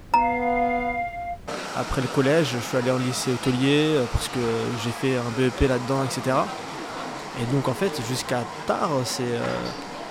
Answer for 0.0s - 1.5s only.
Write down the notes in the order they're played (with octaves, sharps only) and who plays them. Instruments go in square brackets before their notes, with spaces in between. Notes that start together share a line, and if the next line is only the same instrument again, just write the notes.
[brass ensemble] B3 [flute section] F5 [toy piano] A#5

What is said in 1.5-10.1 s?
après le collège. Je suis allé en lycée hôtelier parce que j'ai fait un BEP là-dedans, etc. Et donc, en fait, jusqu'à tard, c'est